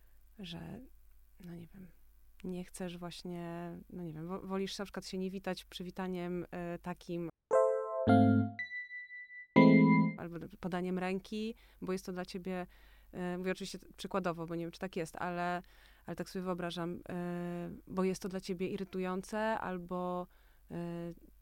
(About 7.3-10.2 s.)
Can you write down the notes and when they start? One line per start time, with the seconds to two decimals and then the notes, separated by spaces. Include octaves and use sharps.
7.51 A4 C5 E5
8.07 G#2 A3 C4 F5
8.59 B6
9.56 E3 G#3 A3 C4 B5 C7